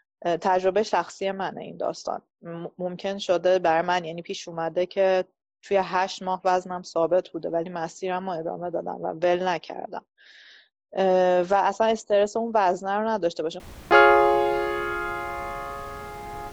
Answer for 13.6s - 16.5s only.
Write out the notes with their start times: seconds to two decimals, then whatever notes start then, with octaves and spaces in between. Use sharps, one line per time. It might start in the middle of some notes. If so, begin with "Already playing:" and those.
13.91 F4 G#4 C#5 F6